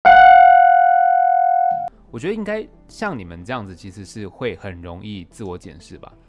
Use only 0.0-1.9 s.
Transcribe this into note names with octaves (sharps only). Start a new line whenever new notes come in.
F5 F#5